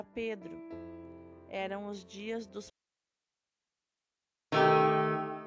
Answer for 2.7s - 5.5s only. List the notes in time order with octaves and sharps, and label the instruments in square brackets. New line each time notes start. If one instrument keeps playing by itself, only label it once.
[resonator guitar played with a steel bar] D#3 A3 G4